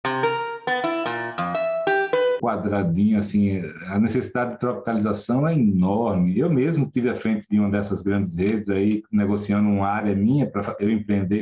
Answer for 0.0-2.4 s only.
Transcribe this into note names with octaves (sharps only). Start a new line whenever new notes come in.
C3
A#4
B3
E4
A#2
F2
E5
G4
B4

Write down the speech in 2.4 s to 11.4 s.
quadradinho, assim, a necessidade de tropicalização é enorme. Eu mesmo tive à frente de uma dessas grandes redes aí, negociando uma área minha para eu empreender